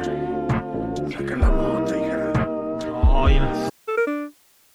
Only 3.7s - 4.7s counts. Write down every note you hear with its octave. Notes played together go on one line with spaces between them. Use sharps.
A4
A#4
D4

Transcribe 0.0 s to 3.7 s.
Saca la mota, hija. Ay, no.